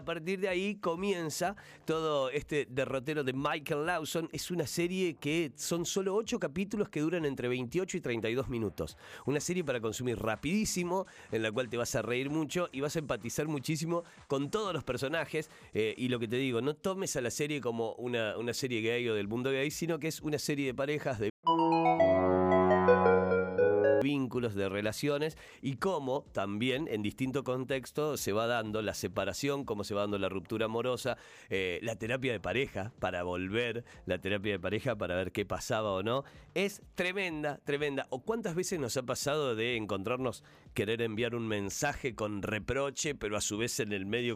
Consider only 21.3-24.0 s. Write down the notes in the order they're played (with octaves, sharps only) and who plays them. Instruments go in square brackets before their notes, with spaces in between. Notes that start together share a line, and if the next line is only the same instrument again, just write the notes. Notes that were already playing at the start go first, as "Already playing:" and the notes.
[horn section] E3 [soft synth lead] B5
[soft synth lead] A#5
G#5
F#5
[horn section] F#2 [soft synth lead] E5
[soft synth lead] E5
D#5
B4
A#4
A#4
[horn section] G#2 [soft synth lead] B4
[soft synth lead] C#5